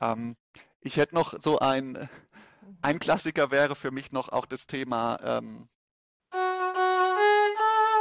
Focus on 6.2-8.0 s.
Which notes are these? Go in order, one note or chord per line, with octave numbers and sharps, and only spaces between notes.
F#4
F#4
G#4
A4